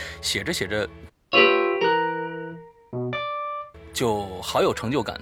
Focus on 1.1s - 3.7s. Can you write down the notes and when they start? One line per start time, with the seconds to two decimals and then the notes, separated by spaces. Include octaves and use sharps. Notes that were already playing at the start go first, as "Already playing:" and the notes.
1.33 F4 G4 B4 C#5 E6
1.81 E3 A#4 F#6
2.93 B2
3.13 D5 D6